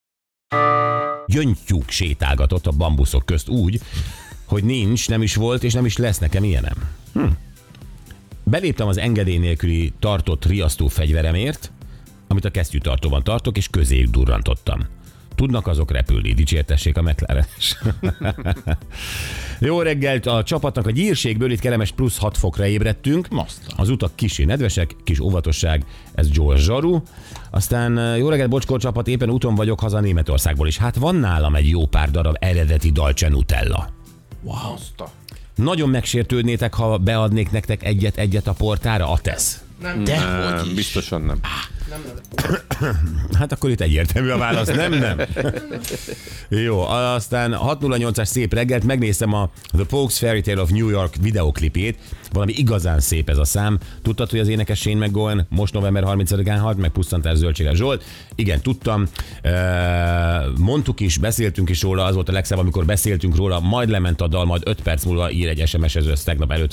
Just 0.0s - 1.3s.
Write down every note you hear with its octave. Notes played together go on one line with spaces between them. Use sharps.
A#2 D3 D5 D6 D#6 B6